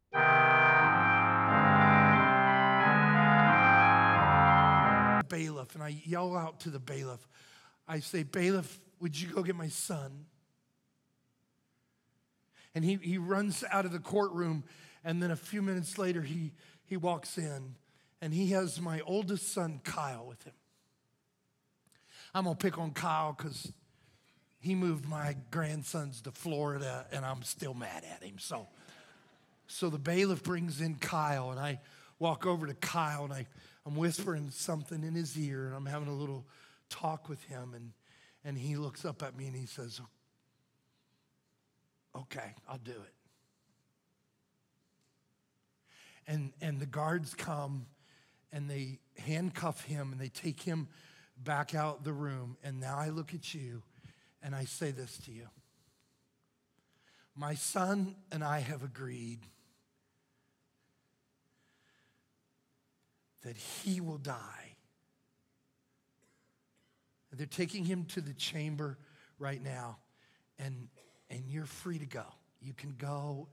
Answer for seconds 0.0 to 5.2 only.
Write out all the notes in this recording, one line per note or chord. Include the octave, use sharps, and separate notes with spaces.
C3 D#3 B3 G5
G#2 F3 C4
G2 D3 G#3 C4 F5
D6
C3 G3 C4 C6
B5
D3 G#3 B3 G#5
F5
G#2 F3 C4 G5
G#5
F2 D3 G3 C4 F5
C6
B2 G#3 C4